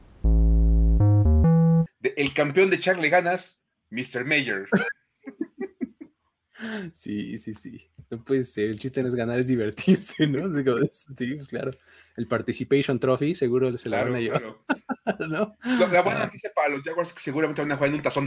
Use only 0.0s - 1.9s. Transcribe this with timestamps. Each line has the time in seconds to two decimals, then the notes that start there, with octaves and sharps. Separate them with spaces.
0.24 A1
1.00 G#2
1.25 D#2
1.44 E3